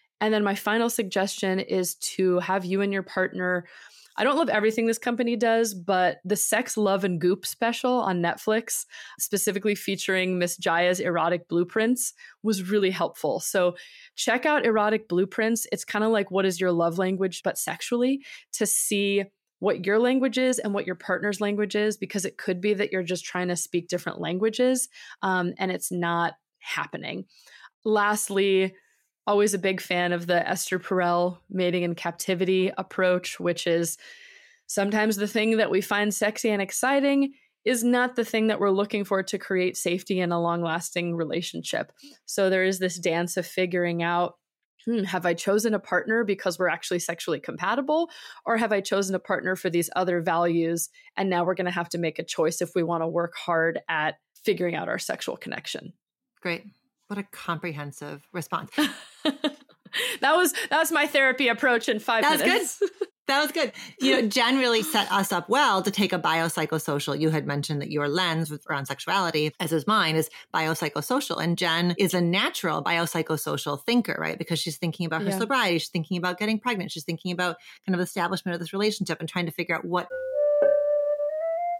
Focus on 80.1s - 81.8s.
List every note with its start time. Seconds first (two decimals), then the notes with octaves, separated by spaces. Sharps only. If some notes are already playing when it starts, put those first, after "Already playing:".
Already playing: C5
80.32 D5
80.62 C#5
81.16 D5
81.28 D#5
81.40 E5
81.56 F5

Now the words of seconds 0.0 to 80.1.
and then my final suggestion is to have you and your partner I don't love everything this company does, but the Sex, Love, and Goop special on Netflix, specifically featuring Miss Jaiya's erotic blueprints, was really helpful. So check out erotic blueprints. It's kind of like what is your love language, but sexually, to see what your language is and what your partner's language is, because it could be that you're just trying to speak different languages um, and it's not happening. Lastly, always a big fan of the Esther Perel mating in captivity approach, which is sometimes the thing that we find sexy and exciting is not the thing that we're looking for to create safety in a long lasting relationship. So there is this dance of figuring out hmm, have I chosen a partner because we're actually sexually compatible? Or have I chosen a partner for these other values? And now we're going to have to make a choice if we want to work hard at figuring out our sexual connection. Great. What a comprehensive response. that was that was my therapy approach in five That's minutes. good. That was good. You know, Jen really set us up well to take a biopsychosocial. You had mentioned that your lens around sexuality, as is mine, is biopsychosocial. And Jen is a natural biopsychosocial thinker, right? Because she's thinking about her yeah. sobriety. She's thinking about getting pregnant. She's thinking about kind of establishment of this relationship and trying to figure out what